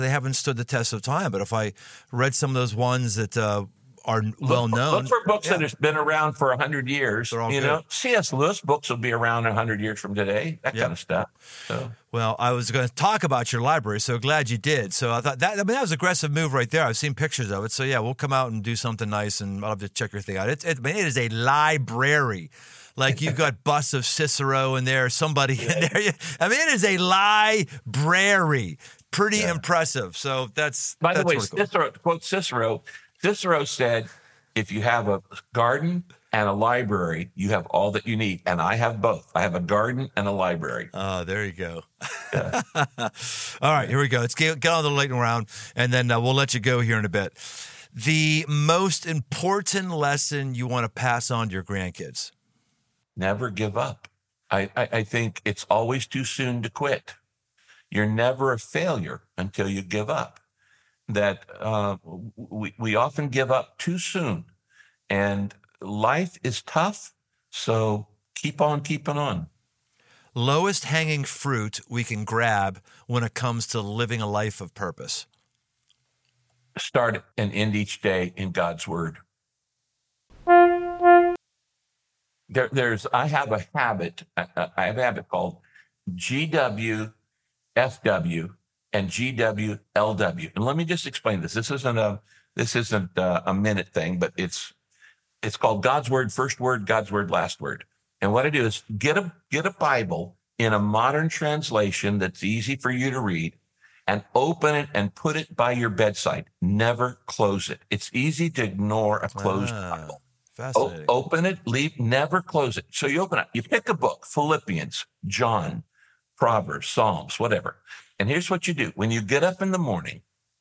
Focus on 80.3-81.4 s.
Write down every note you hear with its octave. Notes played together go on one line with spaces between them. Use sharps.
F4
F4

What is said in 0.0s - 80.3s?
They haven't stood the test of time. But if I read some of those ones that uh, are well known, Look for books yeah. that have been around for 100 years. You good. know, C.S. Lewis books will be around 100 years from today, that Yeah. kind of stuff. So, Well, I was going to talk about your library, so glad you did. So I thought that I mean that was an aggressive move right there. I've seen pictures of it. So yeah, we'll come out and do something nice, and I'll have to check your thing out. It's it, I mean, it is a library. Like you've got busts of Cicero in there, somebody in there. I mean, it is a library. Pretty impressive. So that's by the that's way, really cool. Cicero, quote Cicero, Cicero said, if you have a garden and a library, you have all that you need. And I have both. I have a garden and a library. Oh, there you go. All right, here we go. Let's get, get on the lightning round, and then uh, we'll let you go here in a bit. The most important lesson you want to pass on to your grandkids? never give up. I, I, I think it's always too soon to quit. You're never a failure until you give up. That uh, we, we often give up too soon. And life is tough. So keep on keeping on. Lowest hanging fruit we can grab when it comes to living a life of purpose. Start and end each day in God's word.